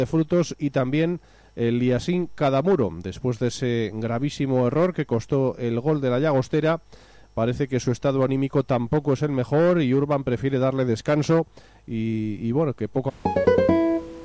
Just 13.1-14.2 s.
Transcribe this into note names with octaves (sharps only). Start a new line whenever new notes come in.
G#5
C#5
B4
C5
E4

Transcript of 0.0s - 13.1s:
de Frutos y también el Liasín Cadamuro, después de ese gravísimo error que costó el gol de la Llagostera. Parece que su estado anímico tampoco es el mejor y Urban prefiere darle descanso y, y bueno, que poco